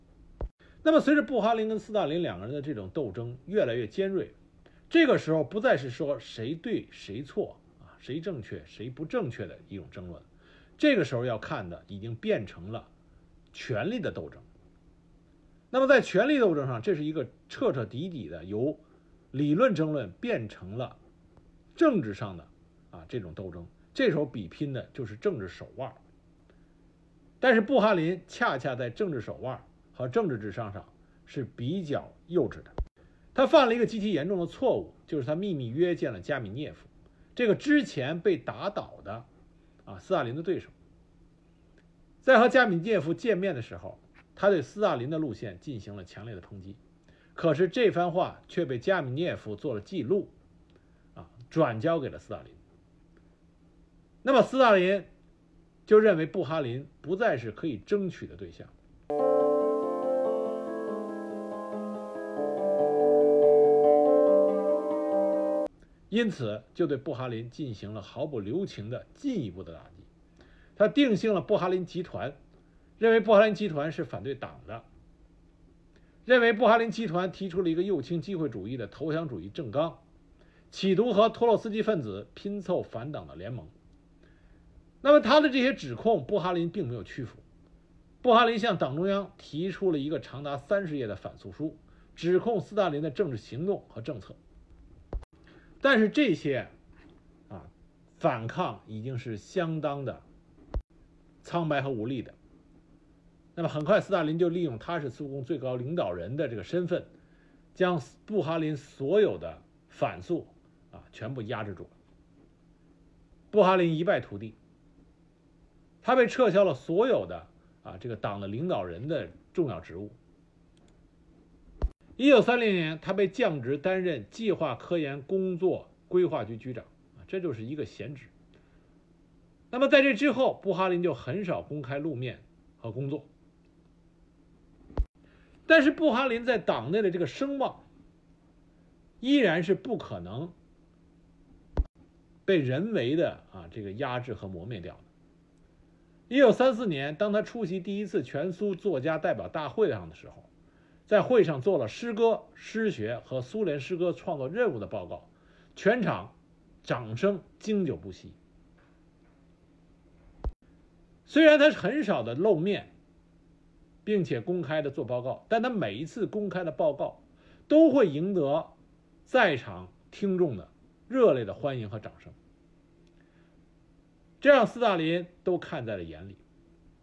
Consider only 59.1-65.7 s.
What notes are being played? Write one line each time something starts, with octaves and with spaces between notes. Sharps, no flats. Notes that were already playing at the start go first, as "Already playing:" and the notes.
Already playing: D3
C4
C4
A3
F3
C4
A3
A3
E4
G#3
E4
G#3
G#3
G#3
G#3
E4
D3
G3
D3
B3
D3
D3
D3
D3
C4
G3
G3
D#4
D#4
G3
D#4